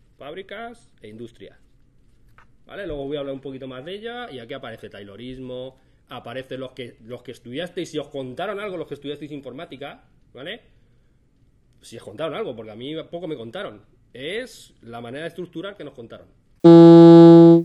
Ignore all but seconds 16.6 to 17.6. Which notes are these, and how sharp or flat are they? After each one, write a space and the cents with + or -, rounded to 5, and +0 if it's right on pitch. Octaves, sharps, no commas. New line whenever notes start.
E3 +30